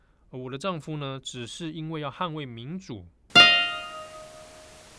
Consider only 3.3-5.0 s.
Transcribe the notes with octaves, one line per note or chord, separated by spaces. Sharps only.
D#5 F5